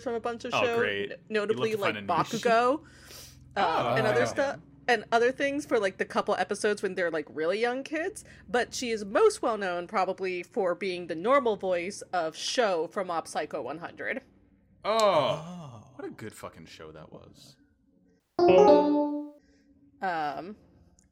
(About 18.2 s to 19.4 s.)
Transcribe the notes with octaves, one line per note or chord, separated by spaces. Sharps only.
F4
F#3
G#4
D4